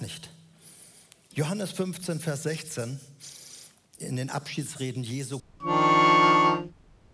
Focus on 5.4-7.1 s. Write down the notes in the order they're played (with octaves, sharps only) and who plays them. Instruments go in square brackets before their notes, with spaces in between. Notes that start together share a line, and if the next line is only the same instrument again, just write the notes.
[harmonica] D#3 F3 D4 [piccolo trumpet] C#6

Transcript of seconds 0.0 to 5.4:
nicht. Johannes 15, Vers 16, in den Abschiedsreden Jesu